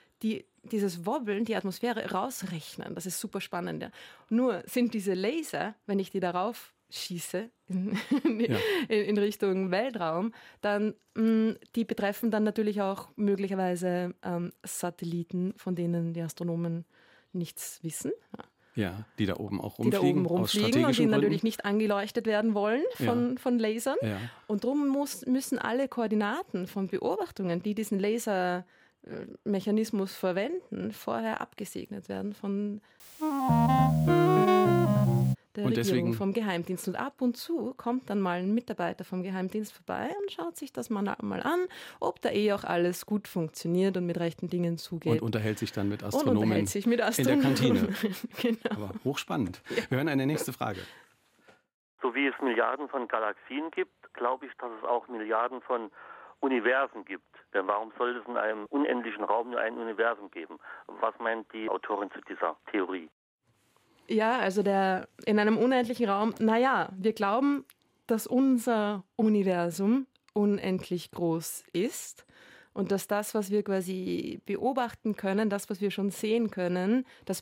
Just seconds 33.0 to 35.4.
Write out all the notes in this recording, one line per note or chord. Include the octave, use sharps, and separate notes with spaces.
D#4
C#4
C4
D#2 A#3
C4
D#2
D#3 F4
F#4
G#3
F#4
C2 F4
G#3
C2
A#2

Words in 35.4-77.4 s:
der und Regierung, deswegen, vom Geheimdienst. Und ab und zu kommt dann mal ein Mitarbeiter vom Geheimdienst vorbei und schaut sich das mal, mal an, ob da eh auch alles gut funktioniert und mit rechten Dingen zugeht. Und unterhält sich dann mit Astronomen, und unterhält sich mit Astronomen. in der Kantine. genau. Aber hochspannend. Wir hören eine nächste Frage. So wie es Milliarden von Galaxien gibt, glaube ich, dass es auch Milliarden von Universen gibt. Denn warum soll es in einem unendlichen Raum nur ein Universum geben? Was meint die Autorin zu dieser Theorie? Ja, also der in einem unendlichen Raum, naja, wir glauben, dass unser Universum unendlich groß ist und dass das, was wir quasi beobachten können, das, was wir schon sehen können, das